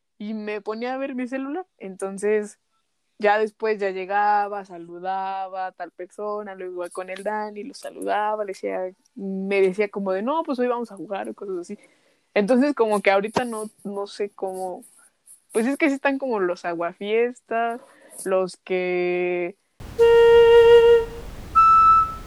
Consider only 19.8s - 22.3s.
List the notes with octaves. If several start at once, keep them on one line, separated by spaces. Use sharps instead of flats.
A#4
E6